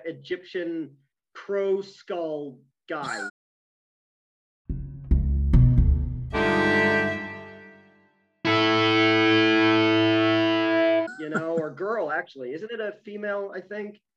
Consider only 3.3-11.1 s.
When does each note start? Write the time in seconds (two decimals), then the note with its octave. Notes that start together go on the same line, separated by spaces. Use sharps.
4.70 C#3
5.11 C#2
5.53 B2
5.78 D2
6.34 G2 D3 G#3 D#4 F4 G4 E5
8.45 E4 A4